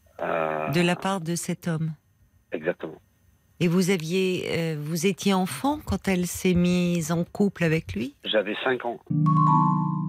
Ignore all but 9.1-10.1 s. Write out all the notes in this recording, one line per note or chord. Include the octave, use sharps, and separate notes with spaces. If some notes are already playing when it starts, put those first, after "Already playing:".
Already playing: C3 D#3 F#3 A#3 D4
C#6
C6
F#3 B3 D#4 A5 B5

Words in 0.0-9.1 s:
Euh, de la part de cet homme Exactement. Et vous aviez, euh, vous étiez enfant quand elle s'est mise en couple avec lui? J'avais 5 ans.